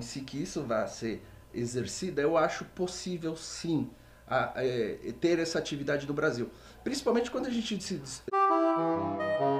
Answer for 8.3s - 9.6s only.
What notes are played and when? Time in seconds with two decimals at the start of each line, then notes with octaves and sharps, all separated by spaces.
8.32 G4
8.50 E4
8.77 E3
8.95 G2
9.19 D#5
9.39 C#3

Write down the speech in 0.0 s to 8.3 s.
si que isso vai ser exercida, eu acho possível sim a, é, ter essa atividade no Brasil. Principalmente quando a gente está